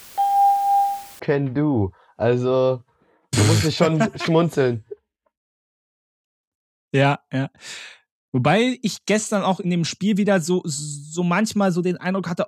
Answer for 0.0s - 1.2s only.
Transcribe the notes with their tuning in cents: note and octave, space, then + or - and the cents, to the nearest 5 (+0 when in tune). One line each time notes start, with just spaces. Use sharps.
G5 +35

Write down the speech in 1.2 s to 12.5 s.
can do. Also muss ich schon schmunzeln. Ja, ja. Wobei ich gestern auch in dem Spiel wieder so, so manchmal so den Eindruck hatte,